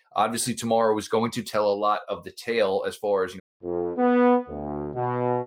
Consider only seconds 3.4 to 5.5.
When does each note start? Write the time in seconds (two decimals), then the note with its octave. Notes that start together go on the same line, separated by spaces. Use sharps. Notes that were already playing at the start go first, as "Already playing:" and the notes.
3.63 F2
3.98 B3
4.48 D2
4.94 B2